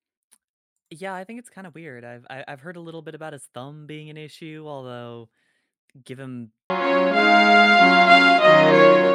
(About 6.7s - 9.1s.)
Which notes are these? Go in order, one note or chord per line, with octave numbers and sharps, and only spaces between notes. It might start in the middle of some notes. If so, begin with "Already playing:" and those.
Already playing: F#3 C#4 F4
C#5
G#3 D#4 F5
F#3 C#4 F4
F5
D#3 F#3 C#4 F4 D#5
C#5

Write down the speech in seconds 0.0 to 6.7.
Yeah, I think it's kind of weird. I've I, I've heard a little bit about his thumb being an issue, although give him